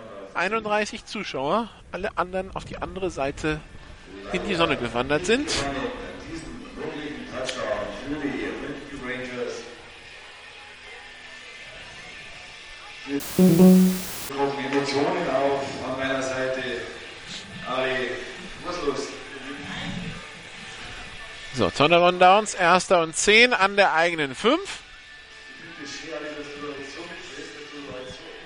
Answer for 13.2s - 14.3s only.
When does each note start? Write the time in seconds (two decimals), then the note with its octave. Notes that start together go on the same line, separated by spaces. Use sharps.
13.39 F#3
13.49 E3
13.59 F#3